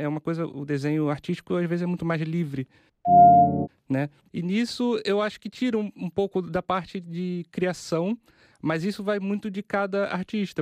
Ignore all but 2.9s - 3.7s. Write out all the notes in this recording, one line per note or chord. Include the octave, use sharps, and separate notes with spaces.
F#2 D3 F#3 A3 D4 F5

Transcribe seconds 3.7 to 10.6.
Né? E nisso eu acho que tira um, um pouco da parte de criação mas isso vai muito de cada artista.